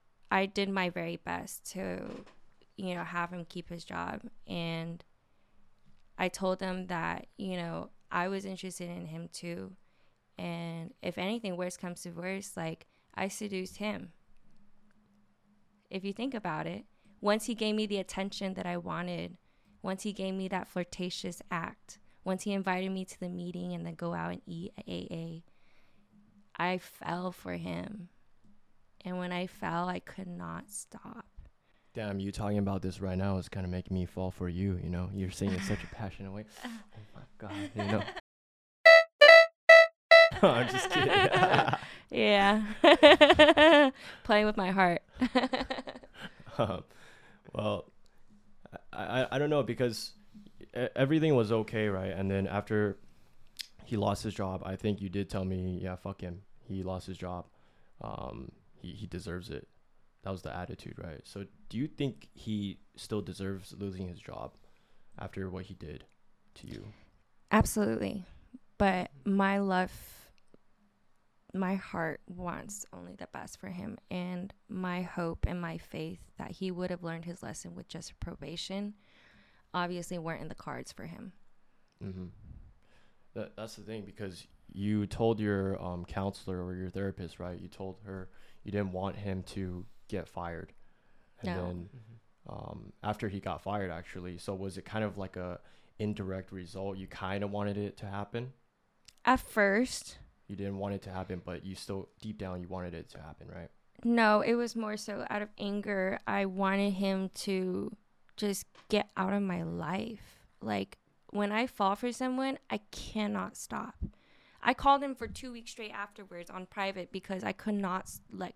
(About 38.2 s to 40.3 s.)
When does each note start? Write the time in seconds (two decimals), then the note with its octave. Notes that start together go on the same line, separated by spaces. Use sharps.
38.86 E5
39.21 D5
39.28 E5
39.69 E5
40.11 E5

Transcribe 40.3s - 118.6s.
I'm just kidding. Yeah. Playing with my heart. Um, well, I, I I don't know because everything was okay, right? And then after he lost his job, I think you did tell me, yeah, fuck him. He lost his job. Um, he he deserves it. That was the attitude, right? So, do you think he still deserves losing his job after what he did to you? Absolutely. But my love, my heart wants only the best for him. And my hope and my faith that he would have learned his lesson with just probation obviously weren't in the cards for him. Mm-hmm. That, that's the thing because you told your um, counselor or your therapist, right? You told her you didn't want him to get fired, and No. then um, after he got fired, actually, so was it kind of like a indirect result? You kind of wanted it to happen. At first, You didn't want it to happen, but you still deep down you wanted it to happen, right? no, it was more so out of anger. I wanted him to just get out of my life. Like when I fall for someone, I cannot stop. I called him for two weeks straight afterwards on private because I could not let